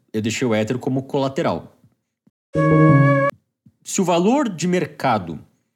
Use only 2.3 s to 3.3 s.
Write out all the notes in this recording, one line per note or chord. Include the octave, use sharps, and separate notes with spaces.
D#3 C#5
D#3
C#3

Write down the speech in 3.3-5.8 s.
Se o valor de mercado